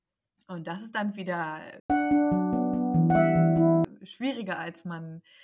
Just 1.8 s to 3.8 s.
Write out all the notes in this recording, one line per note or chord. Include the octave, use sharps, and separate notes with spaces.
D4 F#5
D4
F#3
B3
B3
E3
F#5
G3 E5
E3
E4